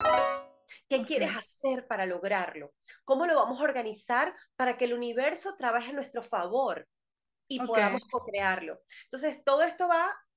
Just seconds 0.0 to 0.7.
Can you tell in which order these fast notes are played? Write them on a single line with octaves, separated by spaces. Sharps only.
E6 D#5 B5 F#5 C#5